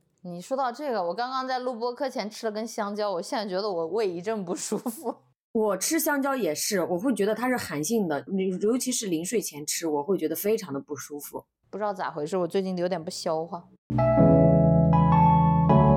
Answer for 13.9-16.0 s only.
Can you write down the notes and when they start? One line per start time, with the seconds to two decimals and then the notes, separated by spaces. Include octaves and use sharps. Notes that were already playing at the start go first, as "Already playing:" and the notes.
Already playing: B1 B2 A3 D4
13.98 E5 G#5
14.17 E2 C#3 E3 G#3 C#4
14.93 G#5 B5
15.12 A5 C#6
15.69 D2 D3 F#3 A3 G#5 B5